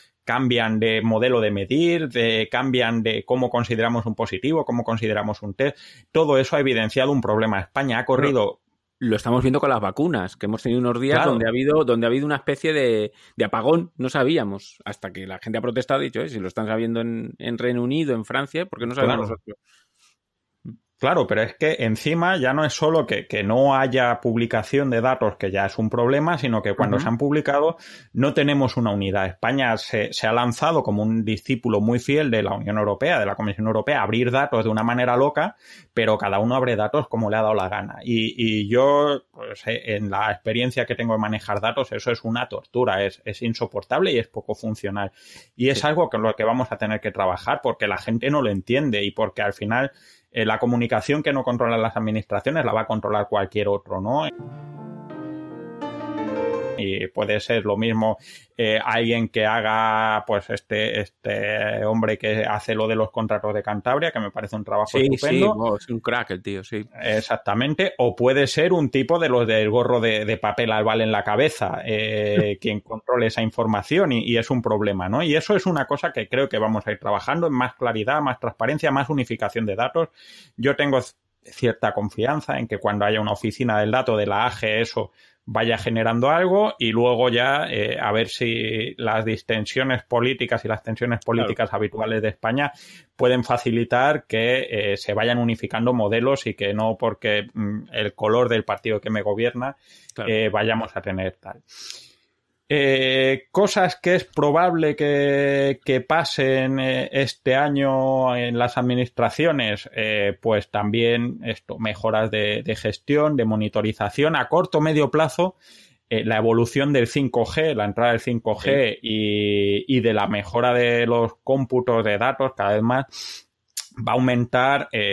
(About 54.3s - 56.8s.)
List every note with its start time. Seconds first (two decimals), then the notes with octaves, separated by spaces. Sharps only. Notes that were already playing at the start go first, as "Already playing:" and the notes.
Already playing: F4
54.39 D3
54.74 F3 A3
55.10 C3 D#4
55.46 F3 A#3
55.81 A#2 D4
56.00 D#4
56.17 A3 A4
56.27 C5
56.36 A#4
56.53 C3 C5